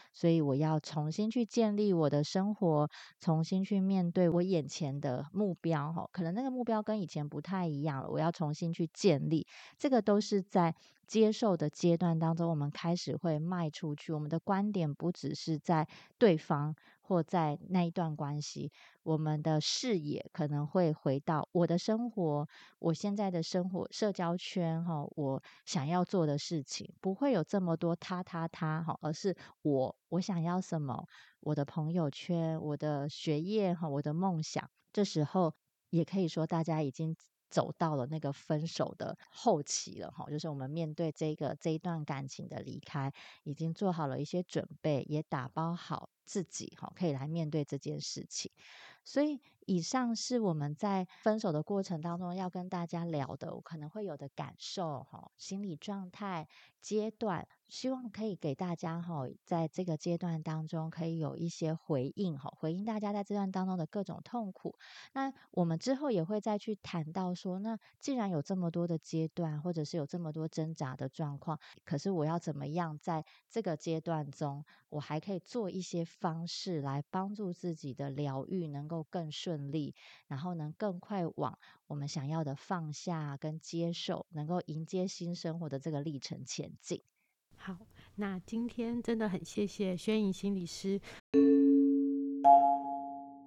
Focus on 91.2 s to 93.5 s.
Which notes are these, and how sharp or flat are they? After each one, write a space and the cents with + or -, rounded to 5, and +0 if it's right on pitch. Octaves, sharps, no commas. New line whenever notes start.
C#4 +0 A4 +0
F5 +0 G#5 +30